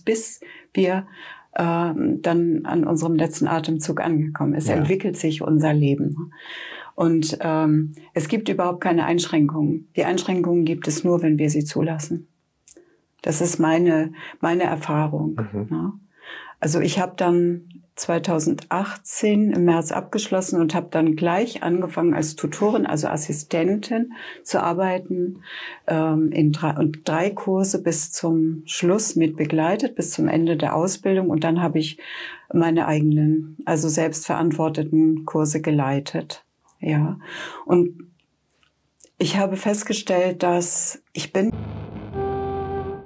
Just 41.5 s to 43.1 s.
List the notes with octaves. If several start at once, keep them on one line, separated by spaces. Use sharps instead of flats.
D#2 G#2 A3
A1 G#2
F1 C#2 C3 G4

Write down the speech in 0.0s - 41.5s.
bis wir dann an unserem letzten Atemzug angekommen ist. Ja. Entwickelt sich unser Leben. Und ähm, es gibt überhaupt keine Einschränkungen. Die Einschränkungen gibt es nur, wenn wir sie zulassen. Das ist meine, meine Erfahrung. Mhm. Ja. Also ich habe dann 2018 im März abgeschlossen und habe dann gleich angefangen als Tutorin, also Assistentin zu arbeiten ähm, in drei, und drei Kurse bis zum Schluss mit begleitet, bis zum Ende der Ausbildung. Und dann habe ich meine eigenen, also selbstverantworteten Kurse geleitet. Ja. Und ich habe festgestellt, dass ich bin